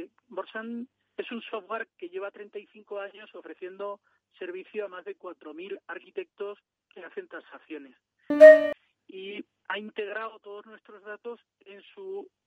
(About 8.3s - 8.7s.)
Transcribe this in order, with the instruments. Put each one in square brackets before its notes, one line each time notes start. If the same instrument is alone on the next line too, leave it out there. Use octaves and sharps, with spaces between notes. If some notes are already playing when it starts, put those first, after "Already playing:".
Already playing: [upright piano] D4
[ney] D#5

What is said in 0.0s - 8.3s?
Borsan es un software que lleva 35 años ofreciendo servicio a más de 4.000 arquitectos que hacen transacciones